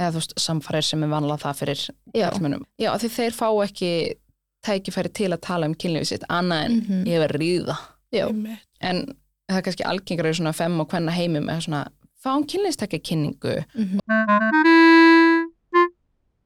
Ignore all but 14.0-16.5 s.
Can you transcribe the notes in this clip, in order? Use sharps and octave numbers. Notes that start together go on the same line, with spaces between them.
A3
G#3
A3
D#4
E4
F4